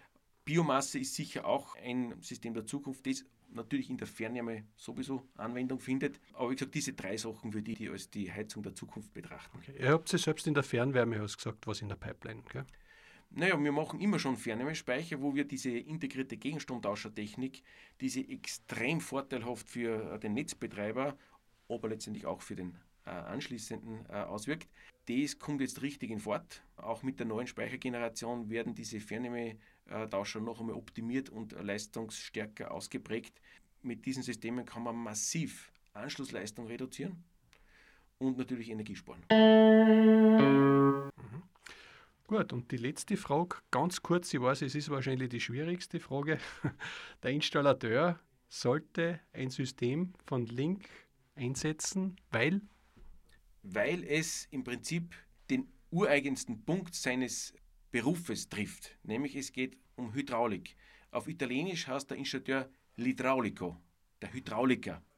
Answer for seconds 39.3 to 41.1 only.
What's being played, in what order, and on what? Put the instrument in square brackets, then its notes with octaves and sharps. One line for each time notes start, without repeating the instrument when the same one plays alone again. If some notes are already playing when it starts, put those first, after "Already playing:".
[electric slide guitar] A3
C#3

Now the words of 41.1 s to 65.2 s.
Mhm. Gut, und die letzte Frage, ganz kurz, ich weiß, es ist wahrscheinlich die schwierigste Frage. Der Installateur sollte ein System von Link einsetzen, weil weil es im Prinzip den ureigensten Punkt seines Berufes trifft, nämlich es geht um Hydraulik. Auf Italienisch heißt der Installateur L'idraulico, der Hydrauliker.